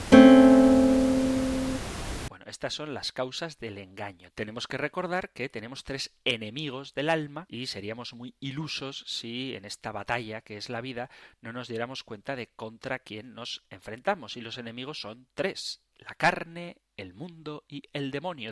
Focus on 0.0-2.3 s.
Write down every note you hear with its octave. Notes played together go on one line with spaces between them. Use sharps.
A3 C4 C#4